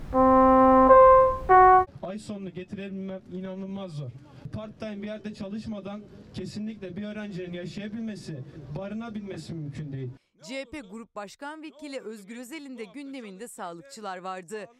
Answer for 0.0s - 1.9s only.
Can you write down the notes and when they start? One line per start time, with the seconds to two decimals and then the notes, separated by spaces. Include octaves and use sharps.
0.15 C4
0.89 C5
1.49 F#4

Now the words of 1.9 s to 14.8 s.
ay sonunu getirebilmem inanılmaz zor. Part time bir yerde çalışmadan kesinlikle bir öğrencinin yaşayabilmesi, barınabilmesi mümkün değil. CHP Grup Başkan Vekili Özgür Özel'in de gündeminde sağlıkçılar vardı.